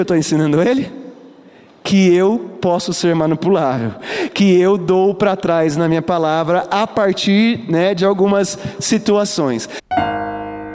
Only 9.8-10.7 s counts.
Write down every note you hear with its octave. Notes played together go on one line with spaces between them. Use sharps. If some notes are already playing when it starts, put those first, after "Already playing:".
F#5
G#1 F5